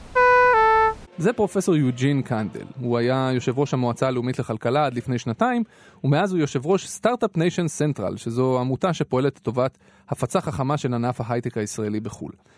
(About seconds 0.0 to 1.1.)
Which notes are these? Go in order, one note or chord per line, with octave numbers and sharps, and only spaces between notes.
B4
A4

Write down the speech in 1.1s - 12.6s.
זה פרופסור יוג'ין קנדל, הוא היה יושב ראש המועצה הלאומית לכלכלה עד לפני שנתיים, ומאז הוא יושב ראש Start-Up Nation Central, שזו עמותה שפועלת לטובת הפצה חכמה של ענף ההייטק הישראלי בחו"ל.